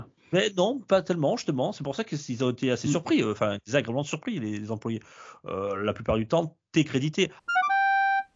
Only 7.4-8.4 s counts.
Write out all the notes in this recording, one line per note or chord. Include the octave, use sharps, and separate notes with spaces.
F6
F#5
D6
G5